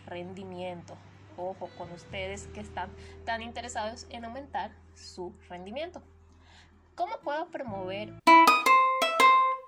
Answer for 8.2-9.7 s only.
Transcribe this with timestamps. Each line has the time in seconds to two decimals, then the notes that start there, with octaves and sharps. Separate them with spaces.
8.27 E4
8.47 D#6
8.66 C5
9.02 E5
9.20 C5